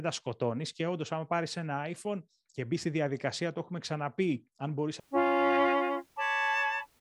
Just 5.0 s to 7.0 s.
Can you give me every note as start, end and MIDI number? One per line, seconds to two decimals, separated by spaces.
5.12 5.96 61
5.12 5.96 65
6.17 6.79 73
6.17 6.79 81
6.17 6.79 83
6.17 6.79 86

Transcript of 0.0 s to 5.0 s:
τα σκοτώνεις. Και όντως άμα πάρεις ένα iPhone και μπεις στη διαδικασία, το έχουμε ξαναπεί, αν μπορείς